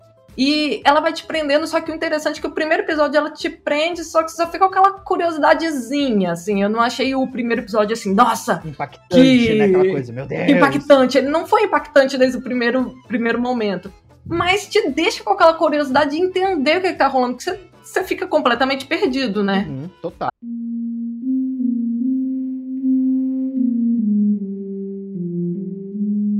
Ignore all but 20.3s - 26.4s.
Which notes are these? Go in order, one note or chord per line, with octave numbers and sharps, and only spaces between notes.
A#3
C4
A#3
C4
C4
A#3
G#3
G3
F3
G3
G#3